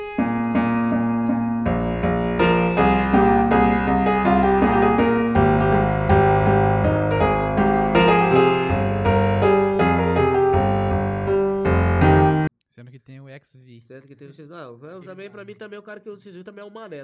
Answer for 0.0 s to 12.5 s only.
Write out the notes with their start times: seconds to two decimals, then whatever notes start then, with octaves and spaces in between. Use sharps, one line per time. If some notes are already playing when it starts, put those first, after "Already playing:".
Already playing: G#4
0.18 A#2
0.55 A#2
0.92 A#2
1.29 A#2
1.66 A#1
2.03 A#1
2.39 F3 A#4
2.77 C2 G#4
3.13 A#2 G4
3.51 C2 G#4
3.87 C2
4.06 G#4
4.25 C2 F4
4.43 G4
4.62 A#2 G#4
4.72 G4
4.82 G#4
4.98 A#2 A#4
5.35 G#1 G4
5.61 G4
5.72 G#2
6.09 G#1 G4
6.46 G#2 G4
6.84 G#1 D#4
7.11 A#4
7.20 G#1 G#4
7.57 G#2 G4
7.95 F3 A#4
8.08 G#4
8.21 G4
8.31 C3 G#4
8.69 G1
9.05 G1 A#4
9.42 G3 G#4
9.79 F2 G#4
9.98 A#4
10.16 C3 G#4
10.34 G4
10.53 G1
10.91 G1
11.27 G3
11.65 F1
12.01 D#3 G4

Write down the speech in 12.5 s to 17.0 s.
Sendo que tem o XV. Sendo que tem... Não, eu, também, pra mim, também, o cara que usa esse também é um mané